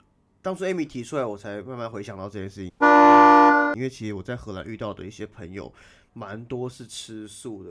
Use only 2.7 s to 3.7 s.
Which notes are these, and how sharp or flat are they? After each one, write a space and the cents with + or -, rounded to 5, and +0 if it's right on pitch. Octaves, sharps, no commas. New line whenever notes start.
D4 +0 F4 +0 A#4 +40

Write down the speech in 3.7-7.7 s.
因为其实我在荷兰遇到的一些朋友，蛮多是吃素的。